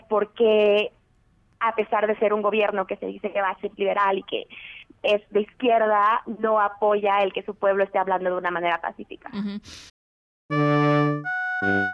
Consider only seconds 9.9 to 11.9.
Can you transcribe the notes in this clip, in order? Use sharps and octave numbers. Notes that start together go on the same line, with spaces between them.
D3 D5
F#5
G2 F#5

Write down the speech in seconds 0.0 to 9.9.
por qué, a pesar de ser un gobierno que se dice que va a ser liberal y que es de izquierda, no apoya el que su pueblo esté hablando de una manera pacífica.